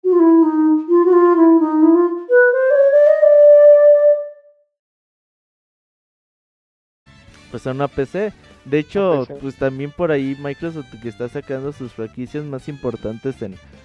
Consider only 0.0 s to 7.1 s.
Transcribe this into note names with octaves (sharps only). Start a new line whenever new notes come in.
F#4
F4
E4
D#4
F4
F#4
F4
E4
D#4
E4
F4
B4
C5
D5
C#5
D5
D#5
D5